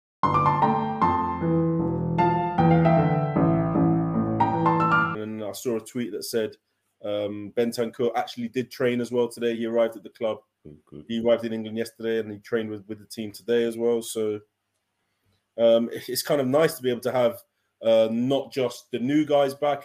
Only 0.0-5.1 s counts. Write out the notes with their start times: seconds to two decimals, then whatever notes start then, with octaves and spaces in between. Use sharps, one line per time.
0.23 G1 C6
0.34 D6
0.46 A5 C6
0.62 A3 G5 A#5
1.02 F2 A5 C6
1.41 E3
1.79 E1
2.18 F3 F5 A5
2.58 E2 G5
2.71 F5
2.85 E5 G5
2.97 D3
3.36 A1
3.75 A1
4.14 A2
4.40 G5 A#5
4.53 E3
4.66 A5 C6
4.80 E6
4.91 D6 F6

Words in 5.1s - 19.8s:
then I saw a tweet that said um, Bentancur actually did train as well today. He arrived at the club. Good. He arrived in England yesterday, and he trained with, with the team today as well. So um, it's kind of nice to be able to have uh, not just the new guys back